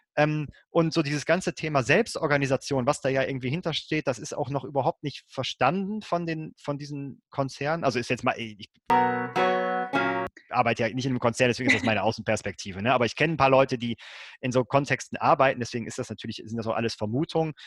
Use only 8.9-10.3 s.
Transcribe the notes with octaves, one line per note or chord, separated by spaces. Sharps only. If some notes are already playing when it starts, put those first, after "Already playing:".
Already playing: B2 F#3 B3 F#4 A#4
F#3 B3 F#4 C#5
A#2 F#3 A#3 C#4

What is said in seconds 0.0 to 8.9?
Ähm, und so dieses ganze Thema Selbstorganisation, was da ja irgendwie hintersteht, das ist auch noch überhaupt nicht verstanden von, den, von diesen Konzernen. Also ist jetzt mal, ich